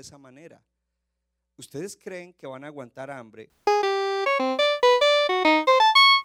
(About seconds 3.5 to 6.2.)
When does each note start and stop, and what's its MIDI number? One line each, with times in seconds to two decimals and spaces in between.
3.67 3.79 68
3.83 4.22 67
4.26 4.38 73
4.39 4.54 60
4.59 4.74 74
4.83 4.96 71
5.01 5.25 74
5.29 5.40 66
5.45 5.59 63
5.67 5.79 72
5.80 5.90 81
5.95 6.15 85